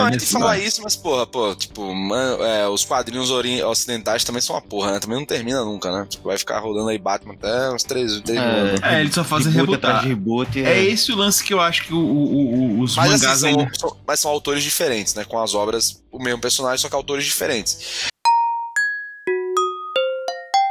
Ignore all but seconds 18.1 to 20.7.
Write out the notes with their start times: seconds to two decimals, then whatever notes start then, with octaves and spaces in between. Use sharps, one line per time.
18.25 A#5
18.76 G#6
19.27 F#4
19.57 D#6
19.96 C5
20.28 F5
20.54 G5